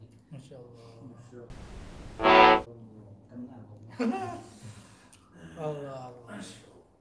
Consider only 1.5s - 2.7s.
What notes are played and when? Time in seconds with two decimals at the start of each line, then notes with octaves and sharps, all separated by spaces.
2.20 A2 F#3 B3